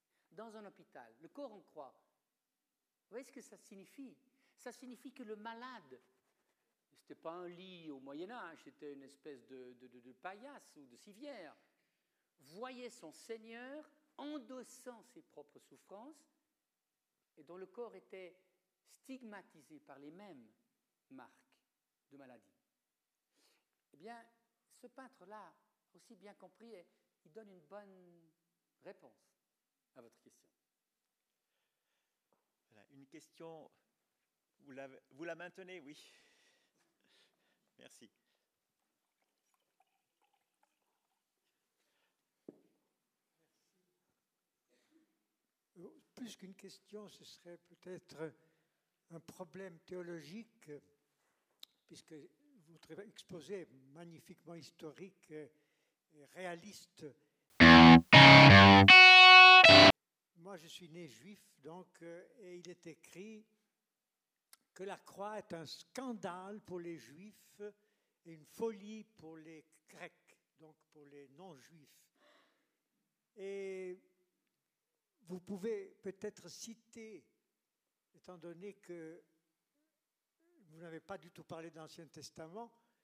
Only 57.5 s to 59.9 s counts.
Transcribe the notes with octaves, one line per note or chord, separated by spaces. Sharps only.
E2
C#3 D#4
G2
F#4
G2 E5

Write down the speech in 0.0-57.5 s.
dans un hôpital, le corps en croix. Vous voyez ce que ça signifie? Ça signifie que le malade, ce n'était pas un lit au Moyen Âge, c'était une espèce de, de paillasse ou de civière, voyait son Seigneur endossant ses propres souffrances et dont le corps était stigmatisé par les mêmes marques de maladie. Eh bien, ce peintre-là, aussi bien compris, il donne une bonne réponse à votre question. une question, vous la, vous la maintenez, oui. Merci. Plus qu'une question, ce serait peut-être un problème théologique, puisque votre exposé est magnifiquement historique et réaliste.